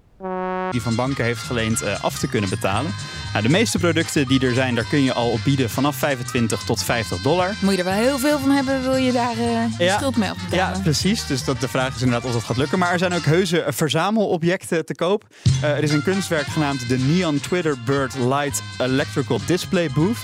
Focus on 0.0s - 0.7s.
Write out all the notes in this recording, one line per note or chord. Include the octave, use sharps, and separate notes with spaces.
F#3